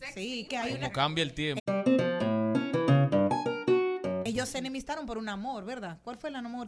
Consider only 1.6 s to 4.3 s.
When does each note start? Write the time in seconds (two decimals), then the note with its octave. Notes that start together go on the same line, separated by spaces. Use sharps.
1.67 G3
1.86 C4
1.99 F3
2.20 A2
2.55 C#4
2.73 E3
2.88 C#3
3.12 G2
3.31 G#5
3.46 A#4
3.68 F#4
4.04 F#2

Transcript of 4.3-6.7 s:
Ellos se enemistaron por un amor, ¿verdad? ¿Cuál fue el amor?